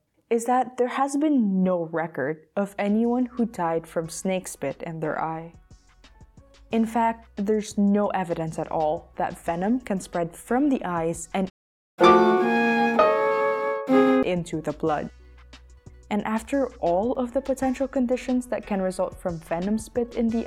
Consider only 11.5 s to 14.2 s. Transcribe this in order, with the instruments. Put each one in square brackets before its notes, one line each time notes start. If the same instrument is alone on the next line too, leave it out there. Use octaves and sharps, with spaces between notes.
[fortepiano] F3 D6 [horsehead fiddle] A3 F#4
[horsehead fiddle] A#3 G#5
[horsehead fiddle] A4 C#5 [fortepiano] D#5
[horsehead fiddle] C4 G#4